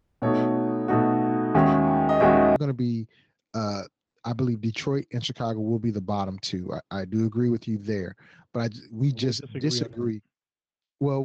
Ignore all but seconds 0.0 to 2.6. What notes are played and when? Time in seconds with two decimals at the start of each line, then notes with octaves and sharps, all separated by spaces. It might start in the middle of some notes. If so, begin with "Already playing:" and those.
0.22 B2 A3 D#4 F#4 C#5
0.88 B2 A3 D#4 F#4
1.54 D#2 D#3 G#3 C#4 F#4 E5
2.09 D#5
2.20 D#2 D#3 G#3 C#4 F#4 E5